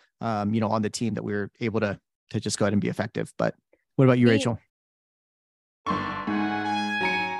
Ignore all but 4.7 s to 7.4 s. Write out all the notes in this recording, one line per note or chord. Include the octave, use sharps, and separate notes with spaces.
G1 D4 A4 C6 C#6
G#2 A3 F#5 G#5
G#5
F#3 A#5 C#7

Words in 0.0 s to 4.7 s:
um you know on the team that we were able to to just go ahead and be effective. But what about you, Rachel?